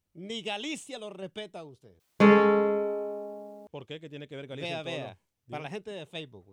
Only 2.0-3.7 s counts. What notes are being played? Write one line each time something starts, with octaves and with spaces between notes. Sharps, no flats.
G#3 C#4 A4